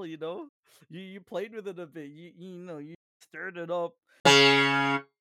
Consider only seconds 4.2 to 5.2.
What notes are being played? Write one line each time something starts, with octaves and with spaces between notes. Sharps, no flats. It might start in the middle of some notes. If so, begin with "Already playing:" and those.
C#3 C#4